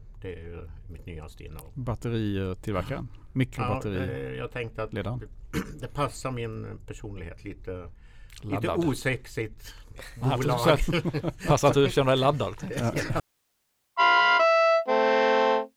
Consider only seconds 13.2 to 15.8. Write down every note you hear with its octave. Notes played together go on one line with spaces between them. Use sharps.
F5 B5 C6
E5
A3 C4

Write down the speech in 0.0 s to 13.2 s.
Det är ju mitt nyaste innehav. Batteritillverkaren. Ja, Mikrobatteri. eh, jag tänkte att ledaren. det, passar min personlighet lite, lite Laddad. osexigt Ja, bolag. Passar att du känner dig laddad.